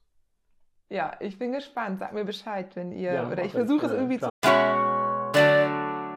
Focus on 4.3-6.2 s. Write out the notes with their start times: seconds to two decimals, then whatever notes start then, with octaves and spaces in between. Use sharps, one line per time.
4.43 B2 G#3 C#4 F#4 C#5 E5
5.34 D3 F#3 A3 D4 F#4 D5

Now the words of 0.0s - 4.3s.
Ja, ich bin gespannt. Sag mir Bescheid, wenn ihr, ja, oder ich versuche es irgendwie klar.